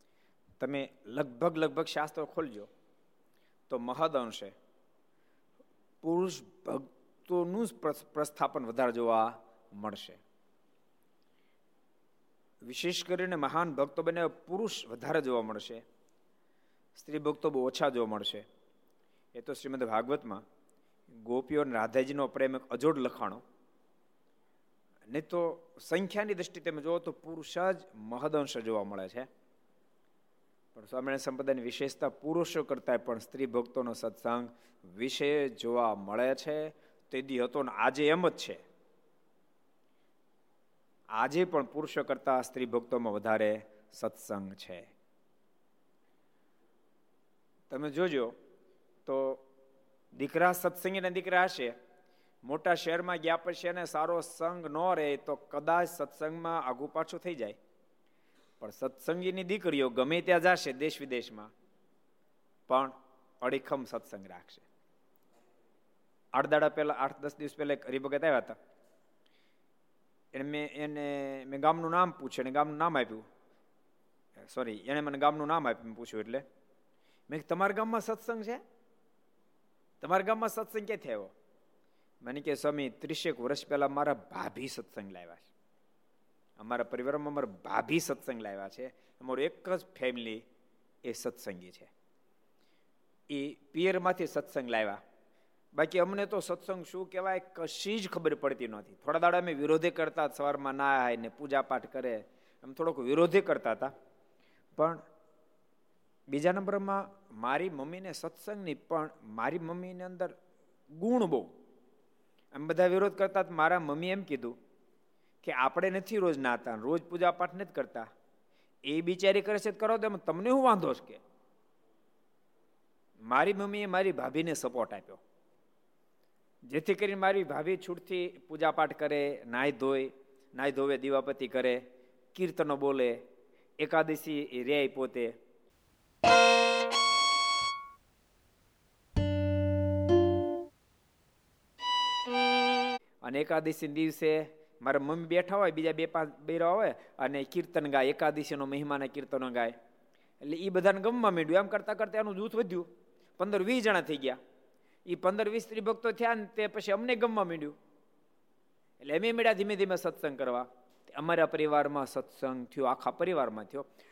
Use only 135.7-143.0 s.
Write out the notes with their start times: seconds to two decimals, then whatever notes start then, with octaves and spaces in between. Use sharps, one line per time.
136.24 A#3 C5 F5 F6
136.92 C#6
139.16 F#2 D4
140.09 F4
141.81 B5
142.28 B3 G5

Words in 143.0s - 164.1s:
અને એકાદશી દિવસે મારા મમ્મી બેઠા હોય, બીજા બે પાંચ બેરા હોય અને કીર્તન ગાય, એકાદશીનો મહિમાના કીર્તનો ગાય. એટલે એ બધાને ગમવા માંડ્યું. એમ કરતાં કરતાં એનું જૂથ વધ્યું. પંદર વીસ જણા થઈ ગયા. એ પંદર વીસ સ્ત્રી ભક્તો થયા ને તે પછી અમને ગમવા માંડ્યું. એટલે અમે મળ્યા ધીમે ધીમે સત્સંગ કરવા. અમારા પરિવારમાં સત્સંગ થયો, આખા પરિવારમાં થયો.